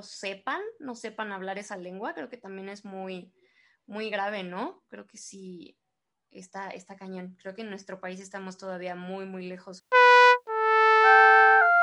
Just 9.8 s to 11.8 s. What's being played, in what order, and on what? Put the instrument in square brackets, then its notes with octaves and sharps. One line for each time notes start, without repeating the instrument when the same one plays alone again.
[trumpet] B4
A4
[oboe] G5
F5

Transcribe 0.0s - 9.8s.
sepan, no sepan hablar esa lengua, creo que también es muy, muy grave, ¿no? Creo que sí está, está cañón. Creo que en nuestro país estamos todavía muy, muy lejos,